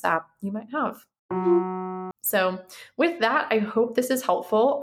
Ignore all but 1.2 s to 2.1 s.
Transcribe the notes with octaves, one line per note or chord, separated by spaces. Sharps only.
F#3 F#4
F4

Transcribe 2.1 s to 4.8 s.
So, with that, I hope this is helpful.